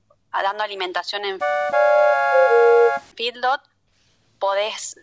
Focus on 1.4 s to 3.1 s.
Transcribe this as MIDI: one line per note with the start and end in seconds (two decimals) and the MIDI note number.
1.41 1.69 74
1.41 1.69 78
1.73 2.96 73
1.73 2.12 74
1.73 2.96 77
1.73 2.96 80
2.32 2.46 72
2.49 2.86 70